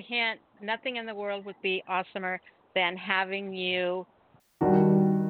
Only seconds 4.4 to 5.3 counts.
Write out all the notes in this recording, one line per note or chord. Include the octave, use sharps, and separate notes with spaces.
D#3 G3 D4 F#4